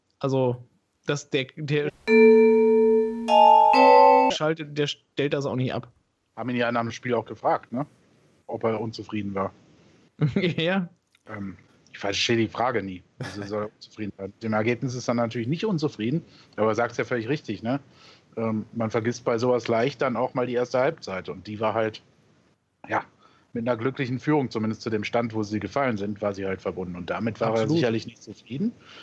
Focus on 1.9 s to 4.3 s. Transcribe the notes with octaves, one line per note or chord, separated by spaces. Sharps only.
A#3 A4
D#5 F5 G#5 A5
C4 B4 C#5 G5 A5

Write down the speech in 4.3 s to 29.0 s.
schaltet, der stellt das auch nicht ab. Haben ihn ja nach dem Spiel auch gefragt, ne? Ob er unzufrieden war. ja. Ähm, ich verstehe die Frage nie. Wieso soll er unzufrieden sein? Mit dem Ergebnis ist er natürlich nicht unzufrieden, aber er sagt es ja völlig richtig, ne? Ähm, man vergisst bei sowas leicht dann auch mal die erste Halbzeit und die war halt, ja, mit einer glücklichen Führung, zumindest zu dem Stand, wo sie gefallen sind, war sie halt verbunden. Und damit war Absolut. er sicherlich nicht zufrieden.